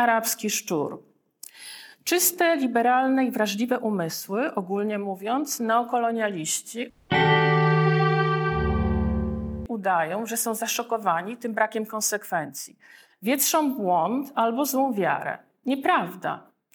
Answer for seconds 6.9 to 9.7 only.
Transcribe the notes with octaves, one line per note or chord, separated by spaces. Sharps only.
D#3 F#4 G4 A4 G5 B6
F#1 D2